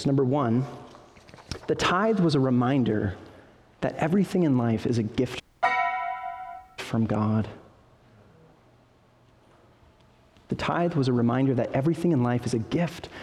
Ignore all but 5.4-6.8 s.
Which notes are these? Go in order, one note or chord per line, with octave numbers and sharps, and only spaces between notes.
F5 F#5 B5 E6 A#6 C#7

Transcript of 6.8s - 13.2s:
from God. The tithe was a reminder that everything in life is a gift